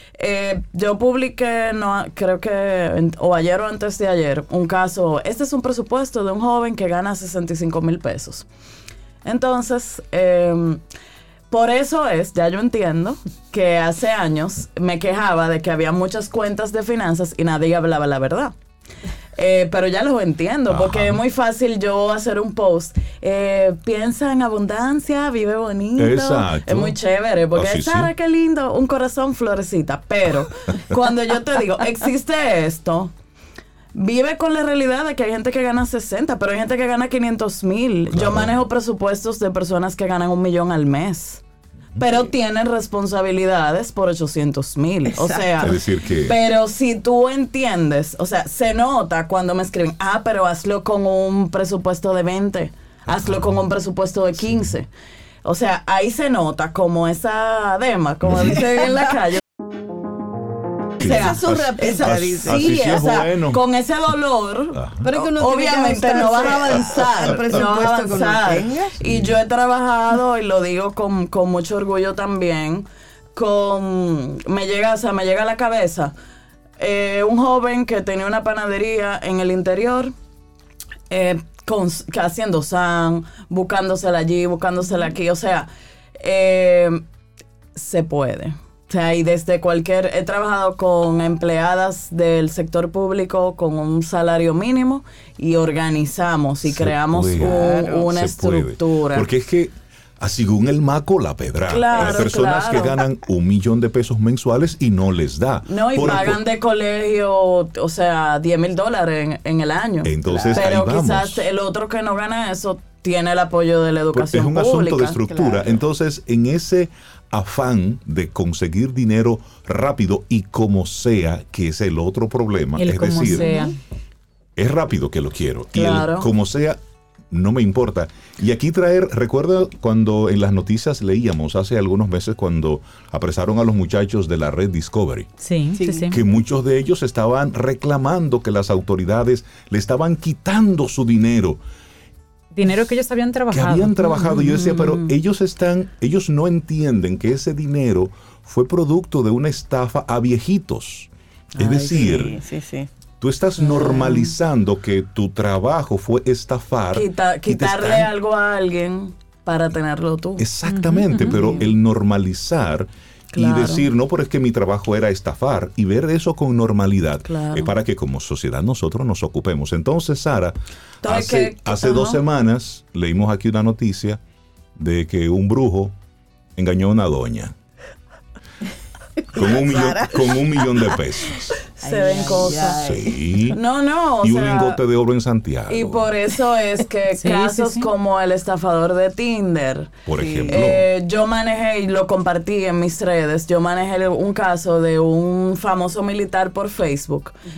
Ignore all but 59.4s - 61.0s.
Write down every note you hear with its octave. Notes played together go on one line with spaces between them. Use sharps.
G#3
G#3
F3
G#3
G#3
A#2
A#2
F3
G#3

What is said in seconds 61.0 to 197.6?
O Sí. sea, Esa sí, sí es o sea, bueno. con ese dolor, Ajá. Pero es que uno tiene que obviamente no vas a avanzar, no vas a avanzar. Y yo he trabajado, y lo digo con, con mucho orgullo también, con, me llega, o sea, me llega a la cabeza eh, un joven que tenía una panadería en el interior, eh, con, que haciendo san, buscándosela allí, buscándosela aquí, o sea, eh, se puede. O sea, y desde cualquier, he trabajado con empleadas del sector público con un salario mínimo y organizamos y Se creamos puede. un- una puede. estructura. Porque es que, según el maco, la pedra. Claro, Hay personas claro. que ganan un millón de pesos mensuales y no les da. No, y Por- pagan de colegio, o sea, 10 mil dólares en, en el año. Entonces, Pero ahí vamos. quizás el otro que no gana eso tiene el apoyo de la Porque es educación un pública. asunto de estructura. Claro. Entonces, en ese afán de conseguir dinero rápido y como sea, que es el otro problema, El es como decir, sea. es rápido que lo quiero. Y Claro. el como sea, no me importa. Y aquí traer, recuerda cuando en las noticias leíamos hace algunos meses cuando apresaron a los muchachos de la red Discovery, Sí, sí, sí. que muchos de ellos estaban reclamando que las autoridades le estaban quitando su dinero Dinero que ellos habían que trabajado. habían trabajado. Y yo decía, pero Mm. ellos están, ellos no entienden que ese dinero fue producto de una estafa a viejitos. Es Ay, decir, sí, sí, sí. Tú estás normalizando que tu trabajo fue estafar. Quita- quitarle están- algo a alguien para tenerlo tú. Exactamente, pero el normalizar Claro. y decir, no, pero es que mi trabajo era estafar y ver eso con normalidad Claro. es para que como sociedad nosotros nos ocupemos. Entonces, Sara, Entonces, hace, que- hace dos semanas leímos aquí una noticia de que un brujo engañó a una doña. Con un, millón, con un millón de pesos. Se ven cosas. Sí. No, no, o y un sea, lingote de oro en Santiago. Y por eso es que Sí, casos sí. como el estafador de Tinder, por ejemplo. Eh, yo manejé y lo compartí en mis redes. Yo manejé un caso de un famoso militar por Facebook